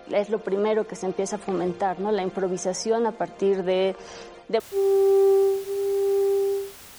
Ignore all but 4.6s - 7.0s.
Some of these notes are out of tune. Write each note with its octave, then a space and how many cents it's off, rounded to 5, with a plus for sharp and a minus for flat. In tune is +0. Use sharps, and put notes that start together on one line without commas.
G4 -5
G4 +15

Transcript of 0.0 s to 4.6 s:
es lo primero que se empieza a fomentar, ¿no? La improvisación a partir de, de